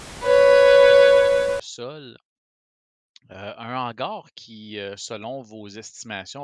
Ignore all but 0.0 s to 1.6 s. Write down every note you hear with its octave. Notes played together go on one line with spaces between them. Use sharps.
B4 C#5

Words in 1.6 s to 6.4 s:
sol. Euh, un hangar qui, euh, selon vos estimations,